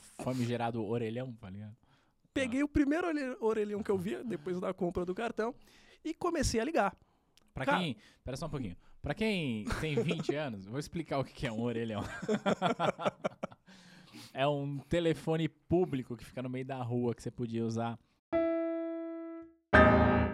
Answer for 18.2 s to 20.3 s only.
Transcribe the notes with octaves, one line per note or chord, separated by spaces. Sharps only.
E4
D#1 A1 E2 D#5 G6 A6